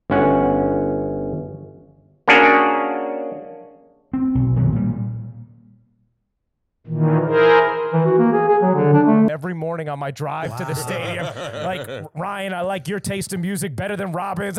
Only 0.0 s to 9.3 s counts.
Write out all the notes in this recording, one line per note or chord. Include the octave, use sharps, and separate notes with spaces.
G1 C#4 F#5
A#3 C#4 D4 F#4 G#4 C#5
C4
B1
B2 D#3 F3 F#3
A#2 G3
A#2 D#3 E3
E4 G#4 A#4 C5
E3
F#4
A#3
G#4
G#4
F#3
D3
D4
A3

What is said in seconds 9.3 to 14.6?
every morning on my drive to the stadium. Like, Ryan, I like your taste in music better than Robin's.